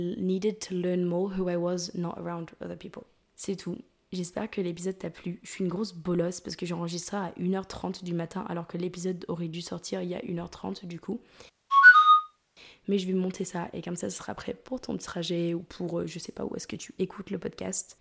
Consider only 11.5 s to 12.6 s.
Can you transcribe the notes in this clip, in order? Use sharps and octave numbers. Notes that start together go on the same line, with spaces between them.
C#6
F#6
D#6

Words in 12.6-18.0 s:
Mais je vais monter ça et comme ça ce sera prêt pour ton trajet ou pour euh, je sais pas où est-ce que tu écoutes le podcast.